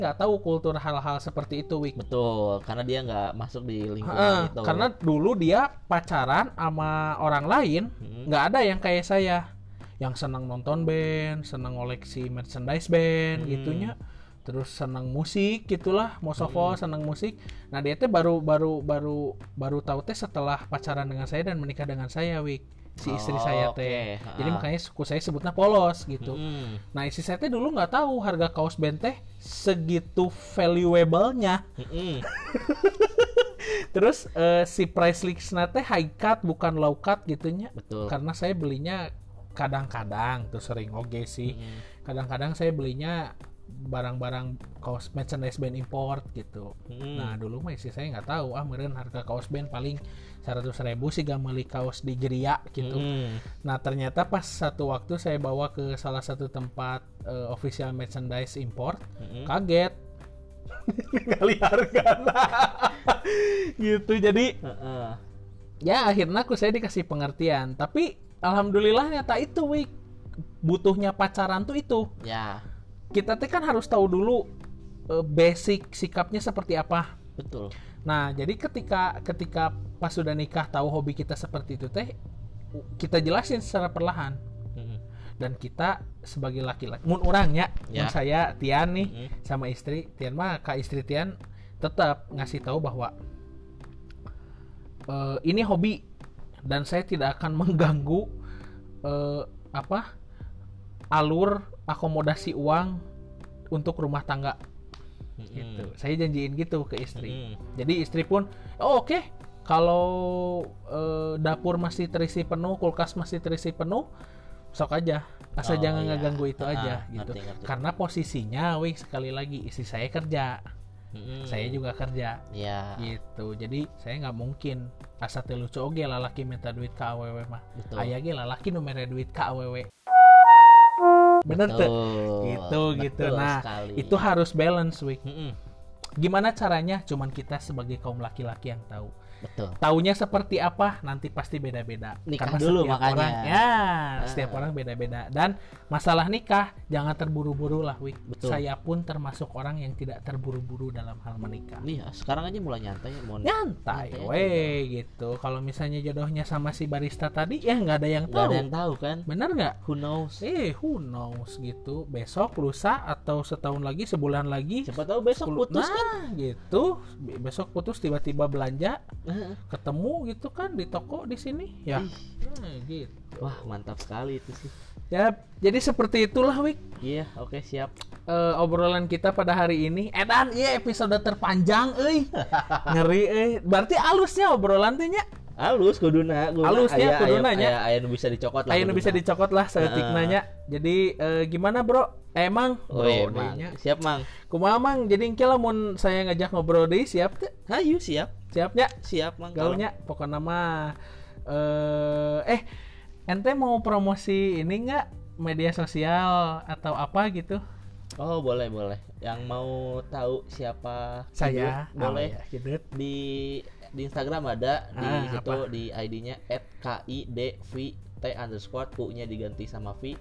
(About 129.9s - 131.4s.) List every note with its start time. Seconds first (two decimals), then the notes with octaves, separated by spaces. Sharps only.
130.09 F#5
130.45 A#5
131.01 F4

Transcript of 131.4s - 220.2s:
bener tuh gitu gitu. Betul nah sekali. itu harus balance wih Mm-mm. gimana caranya? Cuman kita sebagai kaum laki-laki yang tahu betul. Taunya seperti apa nanti pasti beda-beda. Nikah dulu setiap makanya. orang ya Ah. setiap orang beda-beda. Dan masalah nikah jangan terburu-buru lah Wik Betul. saya pun termasuk orang yang tidak terburu-buru dalam hal menikah. Nih sekarang aja mulai nyantai ya mau nyantai Nyantai weh gitu. Kalau misalnya jodohnya sama si barista tadi ya nggak ada yang tahu ada yang tahu kan? Bener nggak? Who knows? Eh who knows gitu. Besok lusa atau setahun lagi sebulan lagi? Siapa tahu besok putus kan? nah gitu. Be- besok putus tiba-tiba belanja Ketemu gitu kan di toko di sini? Ya. Nah, gitu. Wah mantap sekali itu sih. Ya jadi seperti itulah Wik. Iya oke siap. Eh, obrolan kita pada hari ini. Edan iya episode terpanjang euy. Ngeri euy. Berarti alusnya obrolan nya halus kuduna kuduna Halusnya aya- kuduna aya- nya. aya- aya bisa dicokot lah kuduna. bisa dicokot lah seetik Heeh. nanya. Jadi eh, gimana bro? Emang oh iya bro, mang dehnya. siap mang Kumaha mang? Jadi engke lamun saya ngajak ngobrol deui siap teh? hayu siap Siapnya? siap mang Gaulnya pokoknya mah eh eh ente mau promosi ini enggak media sosial atau apa gitu? oh boleh boleh yang mau tahu siapa Saya Kidut, boleh Oh, ya, Kidut. di di Instagram ada di Ah, situ apa? di ID-nya @kidvt underscore u-nya diganti sama v